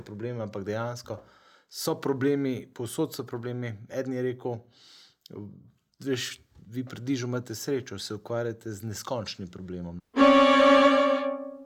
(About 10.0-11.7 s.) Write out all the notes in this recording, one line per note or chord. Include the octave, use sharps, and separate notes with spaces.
C4 C#4 C#5 D5